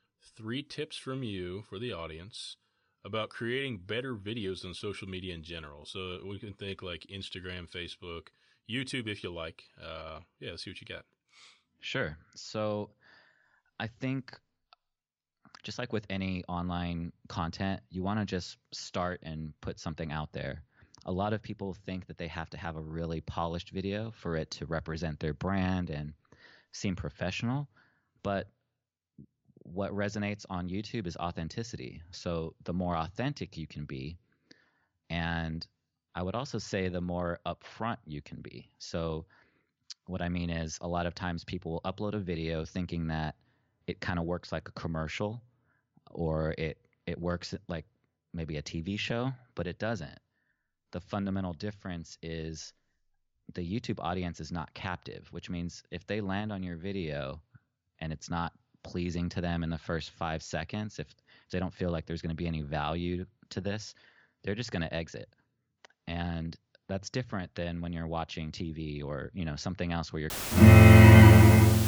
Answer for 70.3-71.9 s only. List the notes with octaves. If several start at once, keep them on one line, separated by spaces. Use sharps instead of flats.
F2 A2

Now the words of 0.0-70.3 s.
three tips from you for the audience about creating better videos on social media in general. So we can think like Instagram, Facebook, YouTube, if you like. Uh, yeah, let's see what you got. Sure. So I think just like with any online content, you want to just start and put something out there. A lot of people think that they have to have a really polished video for it to represent their brand and seem professional. But what resonates on YouTube is authenticity. So the more authentic you can be, and I would also say the more upfront you can be. So what I mean is a lot of times people will upload a video thinking that it kind of works like a commercial or it it works like maybe a TV show, but it doesn't. The fundamental difference is the YouTube audience is not captive, which means if they land on your video and it's not pleasing to them in the first five seconds, if, they don't feel like there's going to be any value to this, they're just going to exit. And that's different than when you're watching TV or you know something else where you're